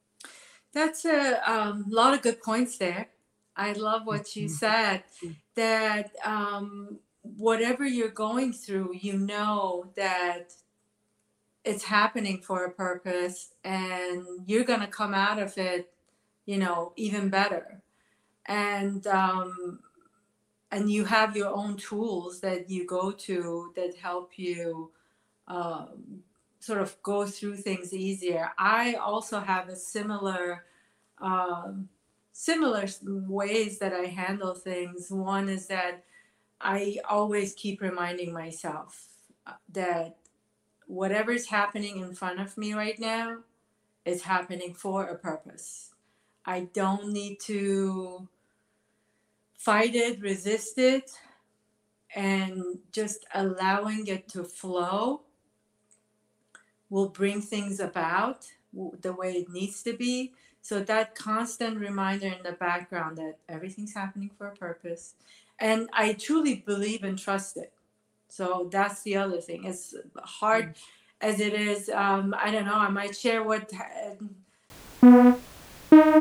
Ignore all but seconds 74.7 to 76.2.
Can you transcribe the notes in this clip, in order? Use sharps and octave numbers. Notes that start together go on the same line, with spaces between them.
B3
D#4